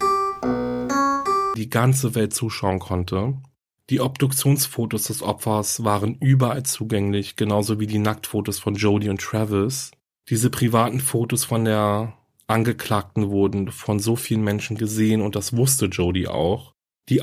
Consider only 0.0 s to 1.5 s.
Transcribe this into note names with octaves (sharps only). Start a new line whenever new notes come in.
G4
B1
C#4
G4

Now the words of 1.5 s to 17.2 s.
die ganze Welt zuschauen konnte. Die Obduktionsfotos des Opfers waren überall zugänglich, genauso wie die Nacktfotos von Jodie und Travis. Diese privaten Fotos von der Angeklagten wurden von so vielen Menschen gesehen und das wusste Jodie auch. Die